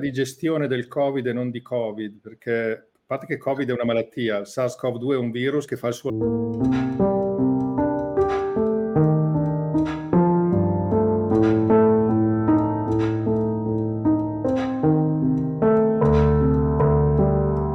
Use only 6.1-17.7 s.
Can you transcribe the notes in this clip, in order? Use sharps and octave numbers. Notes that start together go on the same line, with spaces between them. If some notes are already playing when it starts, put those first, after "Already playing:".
Already playing: A2
A#3
C3
G3
C3
D4
G4
A3
D#3
D4
D#4
F3
G2
A3
A2
A3
A2
D#4
A2
A3
A2
D#4
C4
D#3
C3
A3
D2
C3
D2
G3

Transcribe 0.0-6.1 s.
di gestione del Covid e non di Covid, perché a parte che Covid è una malattia, il SARS-CoV-2 è un virus che fa il suo